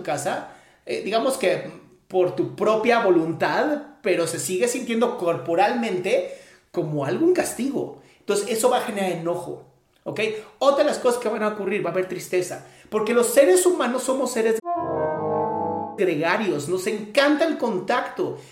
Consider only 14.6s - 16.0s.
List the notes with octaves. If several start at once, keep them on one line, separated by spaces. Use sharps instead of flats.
F4
F2 C3 D#3 E4
D#4
G#2 D#3 A3
A3
G2 E3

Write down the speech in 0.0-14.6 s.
casa, eh, digamos que por tu propia voluntad, pero se sigue sintiendo corporalmente como algún castigo. Entonces, eso va a generar enojo. ¿Ok? Otra de las cosas que van a ocurrir, va a haber tristeza. Porque los seres humanos somos seres